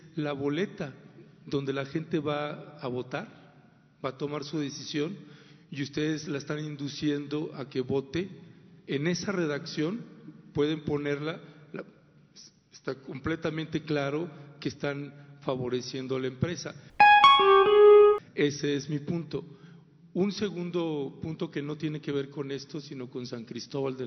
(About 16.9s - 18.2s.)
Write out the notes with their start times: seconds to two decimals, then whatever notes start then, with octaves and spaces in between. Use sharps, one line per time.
17.00 G#5
17.24 C#6
17.39 G4
17.66 G#4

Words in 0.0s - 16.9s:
la boleta donde la gente va a votar, va a tomar su decisión y ustedes la están induciendo a que vote. En esa redacción pueden ponerla Está completamente claro que están favoreciendo a la empresa.